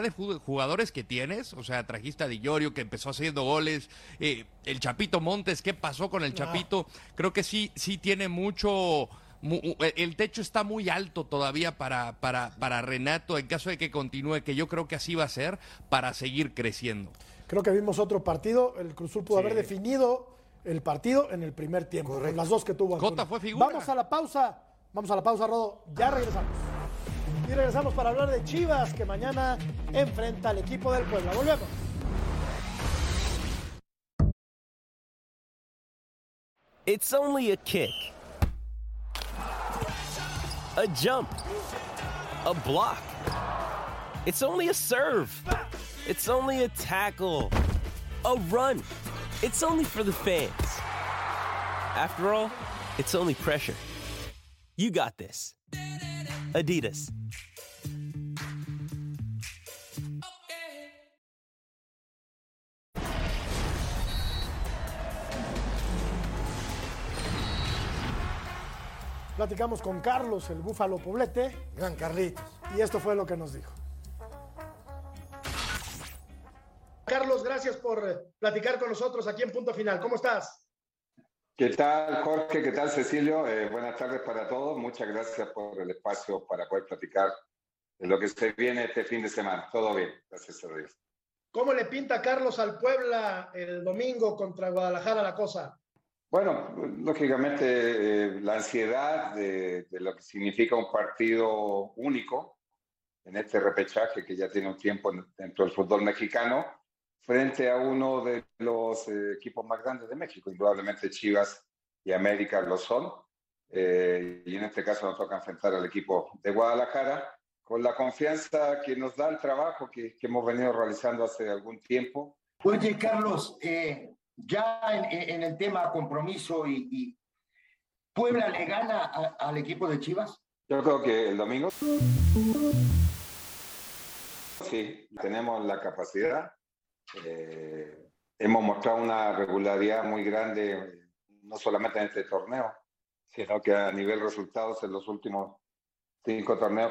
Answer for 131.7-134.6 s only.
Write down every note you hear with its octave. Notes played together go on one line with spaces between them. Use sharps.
D4
B2
E2
A3
D4
B2
E2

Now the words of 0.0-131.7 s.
de jugadores que tienes. O sea, trajiste a Di Llorio, que empezó haciendo goles, eh, el Chapito Montes, ¿qué pasó con el Chapito? Creo que sí, sí tiene mucho... mu- El techo está muy alto todavía para, para, para Renato en caso de que continúe, que yo creo que así va a ser, para seguir creciendo. Creo que vimos otro partido. El Cruz Azul pudo Sí. haber definido el partido en el primer tiempo. con Las dos que tuvo. Cota Antuna. fue figura. Vamos a la pausa. Vamos a la pausa, Rodo. Ya regresamos. Y regresamos para hablar de Chivas, que mañana enfrenta al equipo del Puebla. Volvemos. It's only a kick, a jump, a block. It's only a serve. It's only a tackle, a run. It's only for the fans. After all, it's only pressure. You got this. Adidas. Platicamos con Carlos, el búfalo poblete, Gran Carlitos. y esto fue lo que nos dijo. Carlos, gracias por eh, platicar con nosotros aquí en Punto Final. ¿Cómo estás? ¿Qué tal, Jorge? ¿Qué tal, Cecilio? Eh, buenas tardes para todos. Muchas gracias por el espacio para poder platicar de lo que se viene este fin de semana. Todo bien, gracias a Dios. ¿Cómo le pinta Carlos al Puebla el domingo contra Guadalajara la cosa? Bueno, lógicamente eh, la ansiedad de, de lo que significa un partido único en este repechaje que ya tiene un tiempo en- dentro del fútbol mexicano frente a uno de los eh, equipos más grandes de México. Indudablemente Chivas y América lo son. Eh, y en este caso nos toca enfrentar al equipo de Guadalajara con la confianza que nos da el trabajo que, que hemos venido realizando hace algún tiempo. Oye, Carlos, eh, ya en, en el tema compromiso y, y Puebla le gana a- al equipo de Chivas. Yo creo que el domingo